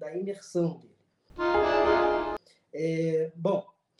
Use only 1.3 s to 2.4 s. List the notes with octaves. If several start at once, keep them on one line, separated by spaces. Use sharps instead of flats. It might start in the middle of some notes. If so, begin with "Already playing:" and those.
D#4 F4
G#4
D4 E4
D#4 F4 G#4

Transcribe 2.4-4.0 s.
É, bom,